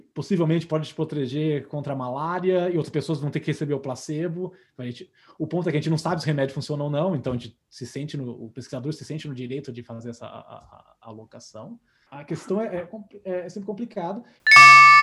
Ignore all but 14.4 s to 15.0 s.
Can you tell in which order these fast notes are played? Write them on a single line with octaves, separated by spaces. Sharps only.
A6 C#7 D6